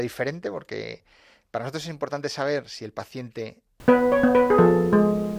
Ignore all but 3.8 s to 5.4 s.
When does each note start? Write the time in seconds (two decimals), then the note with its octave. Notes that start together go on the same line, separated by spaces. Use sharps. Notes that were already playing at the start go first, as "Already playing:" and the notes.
3.88 B3 B4
4.12 C#5
4.23 B3
4.35 B4
4.50 G#4
4.58 F3 A4
4.93 G#3